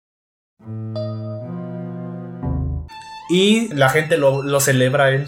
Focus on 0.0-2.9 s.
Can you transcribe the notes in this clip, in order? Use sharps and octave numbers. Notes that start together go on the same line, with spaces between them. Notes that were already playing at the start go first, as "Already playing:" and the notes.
A2
D#5
B2 F3
G#1 D#2 C3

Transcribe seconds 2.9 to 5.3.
Y La gente lo, lo celebra él.